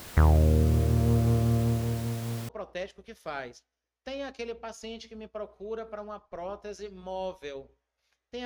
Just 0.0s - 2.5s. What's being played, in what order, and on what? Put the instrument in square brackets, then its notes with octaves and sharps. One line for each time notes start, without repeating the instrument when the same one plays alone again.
[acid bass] D#2 [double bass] A#2